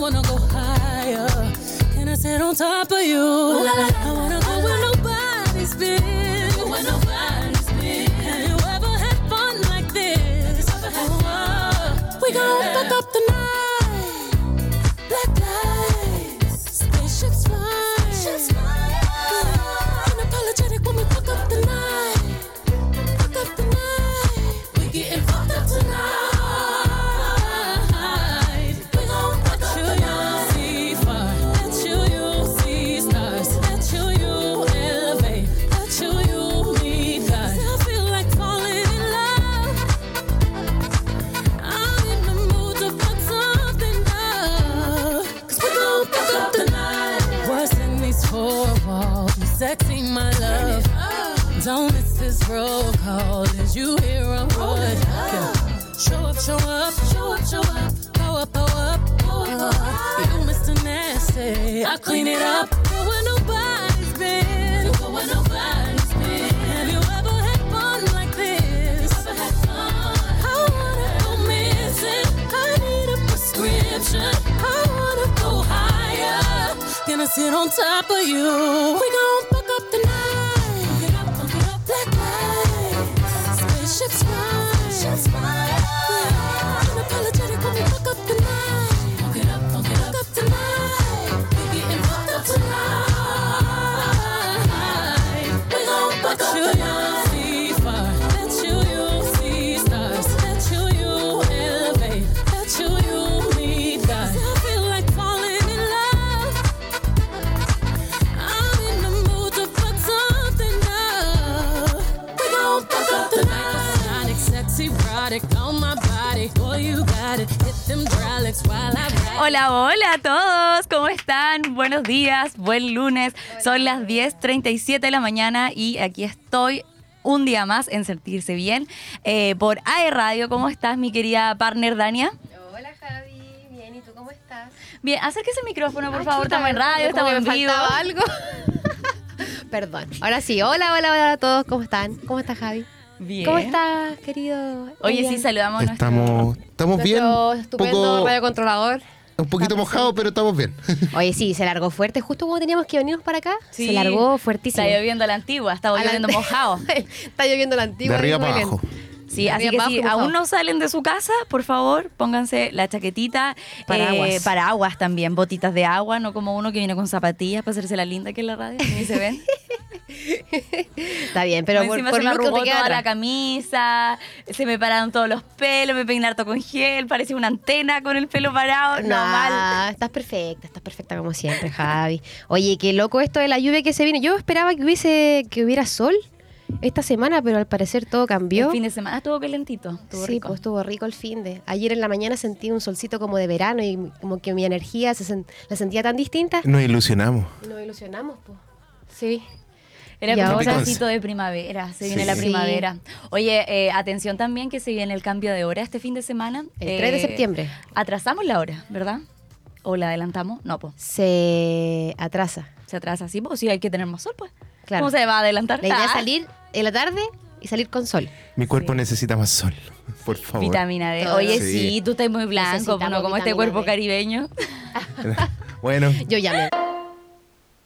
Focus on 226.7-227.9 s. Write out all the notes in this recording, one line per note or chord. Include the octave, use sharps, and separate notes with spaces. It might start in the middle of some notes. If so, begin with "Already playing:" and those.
F4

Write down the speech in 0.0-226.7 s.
wanna go higher. Can I sit on top of you? I wanna go where nobody's been. Have you ever had fun like this? Oh, we gon' fuck up the night. Nasty. I clean it up. Go where nobody's been. Go where nobody's been. Have you ever had fun like this? I wanna go missing. I need a prescription. I wanna go higher. Gonna sit on top of you. We gon' días, buen lunes. Son las 10.37 de la mañana y aquí estoy un día más en Sentirse Bien eh, por AE Radio. ¿Cómo estás, mi querida partner Dania? Hola Javi, bien, ¿y tú cómo estás? Bien, acérquese el micrófono, por Ay, favor. chuta, Estamos en radio, estamos en me vivo. faltaba algo. Perdón. Ahora sí, hola, hola, hola a todos, ¿cómo están? ¿Cómo estás, Javi? Bien. ¿Cómo estás, querido? Oye, Elian? sí, saludamos a nuestro... Estamos, estamos bien. Nuestro estupendo poco, radiocontrolador. Un poquito mojado, pero estamos bien. Oye, sí, se largó fuerte justo cuando teníamos que venirnos para acá. Sí, Se largó fuertísimo. Está lloviendo la antigua, está A la- lloviendo mojado. Está lloviendo la antigua. de arriba para abajo. Sí, así que si aún no salen de su casa, por favor, pónganse la chaquetita. Paraguas. eh, paraguas también, botitas de agua, no como uno que viene con zapatillas para hacerse la linda que en la radio, ni se ven. Está bien, pero por, por se me arrugó toda la camisa, se me pararon todos los pelos, me peiné harto con gel, parecía una antena con el pelo parado, no mal. Estás perfecta, estás perfecta como siempre, Javi. Oye, qué loco esto de la lluvia que se viene. Yo esperaba que hubiese que hubiera sol esta semana, pero al parecer todo cambió. El fin de semana estuvo calentito, estuvo sí, rico. pues estuvo rico el fin de. Ayer en la mañana sentí un solcito como de verano y como que mi energía se sen- la sentía tan distinta. Nos ilusionamos. Nos ilusionamos, pues. Sí. Era como un solcito de primavera, se viene la primavera. Oye, eh, atención también que se viene el cambio de hora este fin de semana. El 3 de septiembre. Atrasamos la hora, ¿verdad? ¿O la adelantamos? No, pues. Se atrasa. Se atrasa, sí, pues sí, hay que tener más sol, pues. Claro. ¿Cómo se va a adelantar? La idea es Ah, salir en la tarde y salir con sol. Mi cuerpo necesita más sol, por favor. Vitamina D. Oye, Sí. sí, tú estás muy blanco, no como este cuerpo D. caribeño. bueno, Yo ya me